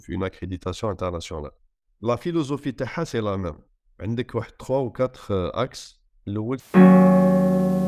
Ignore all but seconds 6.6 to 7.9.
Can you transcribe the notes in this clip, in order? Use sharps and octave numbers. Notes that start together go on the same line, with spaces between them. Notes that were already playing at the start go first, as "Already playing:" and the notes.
D#2 F#3 C#4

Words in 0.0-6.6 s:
في une accréditation internationale لا فيلوزوفي تاعها سي لا ميم عندك واحد 3 و 4 إكس الأول